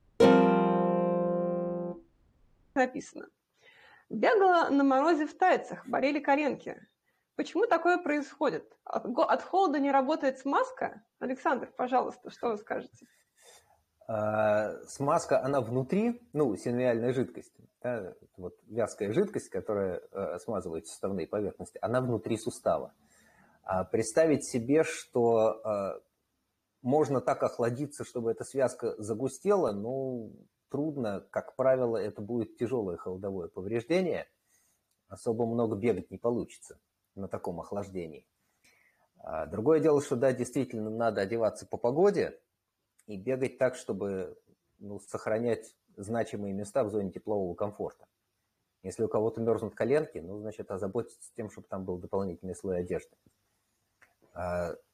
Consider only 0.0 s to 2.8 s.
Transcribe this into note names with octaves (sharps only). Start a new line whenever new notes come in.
F3 G3 C4 A#4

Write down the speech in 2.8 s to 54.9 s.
написано. Бегала на морозе в тайцах, болели коленки. Почему такое происходит? От холода не работает смазка? Александр, пожалуйста, что вы скажете? А, смазка, она внутри, ну, синовиальная жидкость, да, вот вязкая жидкость, которая э, смазывает суставные поверхности, она внутри сустава. А представить себе, что э, можно так охладиться, чтобы эта связка загустела, ну, трудно, как правило, это будет тяжелое холодовое повреждение, особо много бегать не получится на таком охлаждении. А другое дело, что да, действительно надо одеваться по погоде, и бегать так, чтобы ну, сохранять значимые места в зоне теплового комфорта. Если у кого-то мерзнут коленки, ну, значит, озаботиться тем, чтобы там был дополнительный слой одежды. А,